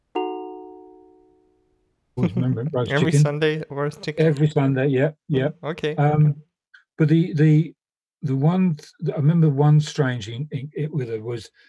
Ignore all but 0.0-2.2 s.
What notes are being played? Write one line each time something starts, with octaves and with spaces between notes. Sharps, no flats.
D#4 F#4 A4 F#5 A#5 F7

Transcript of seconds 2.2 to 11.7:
always remember roast Every chicken. Sunday roast chicken. Every Sunday, yeah, yeah. Okay. Um, but the the the one I remember one strange in, in, it with it was